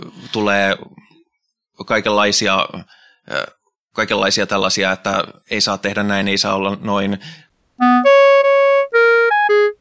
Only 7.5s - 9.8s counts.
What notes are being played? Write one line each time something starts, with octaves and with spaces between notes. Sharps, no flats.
B3
C#5
C#5
A#4
G#5
G#4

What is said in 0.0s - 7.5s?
tulee kaikenlaisia kaikenlaisia tällaisia, että ei saa tehdä näin, ei saa olla noin,